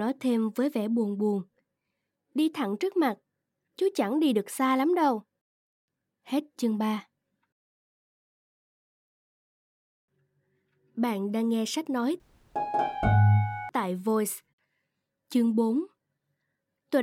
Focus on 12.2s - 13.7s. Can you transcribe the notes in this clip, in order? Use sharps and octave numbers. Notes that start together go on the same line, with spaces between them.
G#5
G#5
G5
G#2 F#5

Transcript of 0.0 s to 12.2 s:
nói thêm với vẻ buồn buồn. Đi thẳng trước mặt, chú chẳng đi được xa lắm đâu. Hết chương 3 Bạn đang nghe sách nói